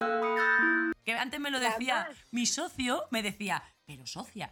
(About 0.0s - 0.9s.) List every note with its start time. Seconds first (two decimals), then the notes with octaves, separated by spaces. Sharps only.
0.01 A#3 A4 F5 G5 E6 F#6
0.22 B5 D#6 E6 C#7
0.36 D#6 E6 F#6 G6 A6 A#6
0.59 A#3 E4